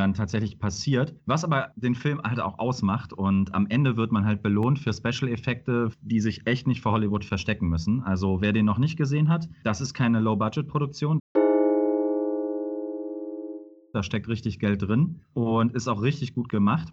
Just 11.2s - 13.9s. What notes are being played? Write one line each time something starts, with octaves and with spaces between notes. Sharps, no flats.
D#4 E4 G#4 C5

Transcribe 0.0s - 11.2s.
dann tatsächlich passiert. Was aber den Film halt auch ausmacht. Und am Ende wird man halt belohnt für Special-Effekte, die sich echt nicht vor Hollywood verstecken müssen. Also wer den noch nicht gesehen hat, das ist keine Low-Budget-Produktion.